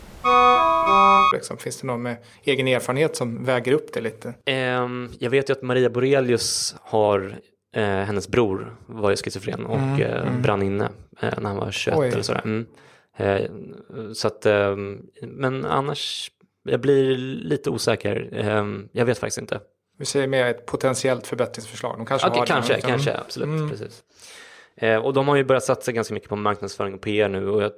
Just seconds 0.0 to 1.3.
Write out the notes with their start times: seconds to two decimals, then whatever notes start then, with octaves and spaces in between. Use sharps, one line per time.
0.24 B3 C#6 D#6
0.55 E4
0.85 G3 C#6 D#6